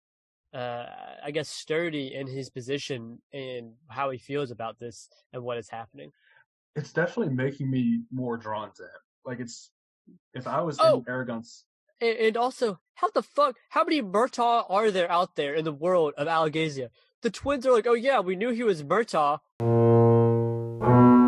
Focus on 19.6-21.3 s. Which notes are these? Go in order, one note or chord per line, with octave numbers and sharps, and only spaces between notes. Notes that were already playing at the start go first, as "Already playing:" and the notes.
Already playing: A#2
B2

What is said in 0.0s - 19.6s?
uh, I guess sturdy in his position and how he feels about this and what is happening. it's definitely making me more drawn to him. Like it's, if I was Oh. in Eragon's, And, and also, how the fuck? How many Murtagh are there out there in the world of Alagaësia? The twins are like, oh yeah, we knew he was Murtagh,